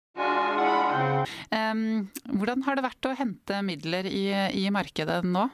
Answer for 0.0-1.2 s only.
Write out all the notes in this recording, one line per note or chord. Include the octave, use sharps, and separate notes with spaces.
G#3 D4 F4 F#4 G#5
E4 F#5 B5
C#3 C4 G5